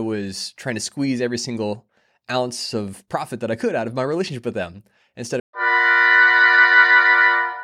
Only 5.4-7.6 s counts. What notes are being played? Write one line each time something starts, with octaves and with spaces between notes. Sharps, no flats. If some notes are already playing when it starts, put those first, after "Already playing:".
F4 A#4 D5 F#5 B5